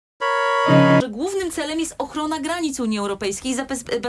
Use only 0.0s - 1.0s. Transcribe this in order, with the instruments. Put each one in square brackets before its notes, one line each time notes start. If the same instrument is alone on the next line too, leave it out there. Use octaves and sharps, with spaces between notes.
[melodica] A#4 C#5 B5
[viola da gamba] C#3 F3 D#4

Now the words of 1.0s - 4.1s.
że głównym celem jest ochrona granic Unii Europejskiej